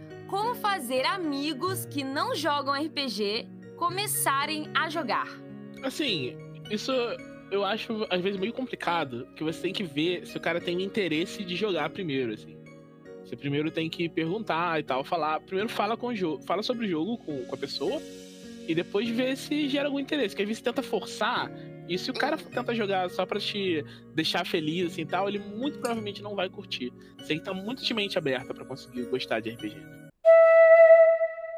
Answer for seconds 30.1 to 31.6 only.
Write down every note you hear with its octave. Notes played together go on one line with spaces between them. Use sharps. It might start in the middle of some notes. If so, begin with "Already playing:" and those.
E5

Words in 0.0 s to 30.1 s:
como fazer amigos que não jogam RPG começarem a jogar? Assim, isso eu acho às vezes meio complicado, que você tem que ver se o cara tem interesse de jogar primeiro, assim. Você primeiro tem que perguntar e tal, falar. Primeiro fala com o jogo, fala sobre o jogo com, com a pessoa e depois ver se gera algum interesse. Porque às vezes você tenta forçar, e se o cara tenta jogar só pra te deixar feliz assim tal, ele muito provavelmente não vai curtir. Você tem que estar muito de mente aberta para conseguir gostar de RPG.